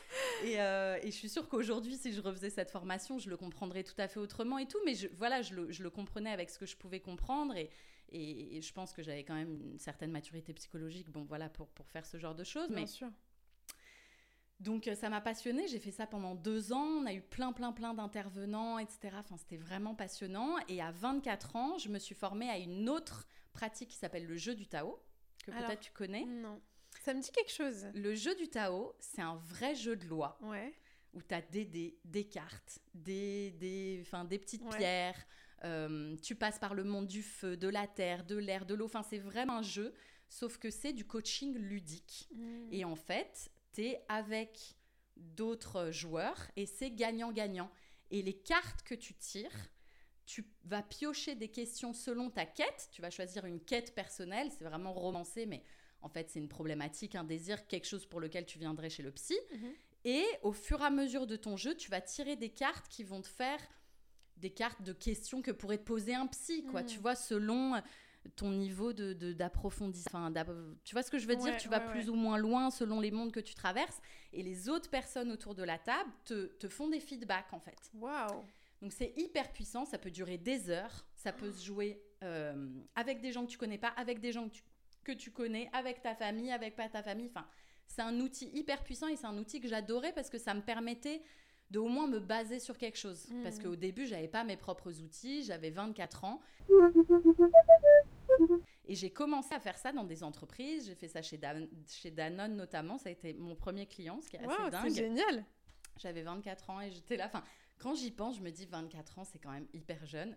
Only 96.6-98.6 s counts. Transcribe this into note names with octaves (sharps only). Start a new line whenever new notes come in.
G4
F4
E4
F4
E4
F4
E5
E5
D5
C5
E4
F4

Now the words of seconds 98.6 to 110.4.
et j'ai commencé à faire ça dans des entreprises. J'ai fait ça chez, Dan- chez Danone notamment, ça a été mon premier client, ce qui est assez Waouh, c'est dingue. génial. J'avais 24 ans et j'étais là. Enfin, quand j'y pense, je me dis 24 ans, c'est quand même hyper jeune.